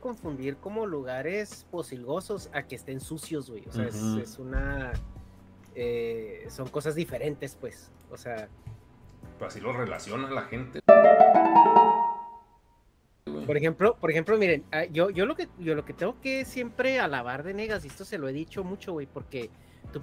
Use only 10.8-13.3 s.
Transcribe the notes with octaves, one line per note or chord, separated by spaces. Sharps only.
D5 E5
A4 D#5 F5
E5 F#5
E4 F#5 G#5
A5
G#5 A#5
A4
G#5 A#5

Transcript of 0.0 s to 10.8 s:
confundir como lugares posilgosos a que estén sucios, güey. O sea, es, una... Eh, son cosas diferentes, pues. O sea, pues así lo relaciona la gente,